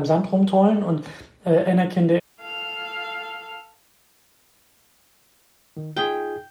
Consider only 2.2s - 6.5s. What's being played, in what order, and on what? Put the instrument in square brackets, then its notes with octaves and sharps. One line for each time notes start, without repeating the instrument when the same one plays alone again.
[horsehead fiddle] A4 F5
[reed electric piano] D#3
[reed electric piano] D#4 F4 G#4 [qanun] G5